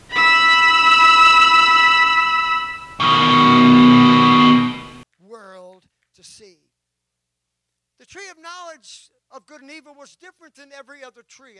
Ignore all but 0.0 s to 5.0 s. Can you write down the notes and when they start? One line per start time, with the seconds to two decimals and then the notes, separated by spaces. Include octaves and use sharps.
0.12 B5 E6
3.00 B2 D#3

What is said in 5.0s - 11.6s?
world to see. The tree of knowledge of good and evil was different than every other tree.